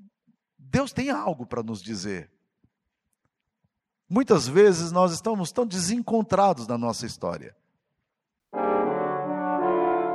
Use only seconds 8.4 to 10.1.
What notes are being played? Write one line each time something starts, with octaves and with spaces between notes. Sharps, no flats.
G3 A#3 C4 D4 D#4 G#4
D3 F#3
F#3 D4
D3 F#3 E4 F4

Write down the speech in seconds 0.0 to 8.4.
Deus tem algo para nos dizer? Muitas vezes nós estamos tão desencontrados na nossa história.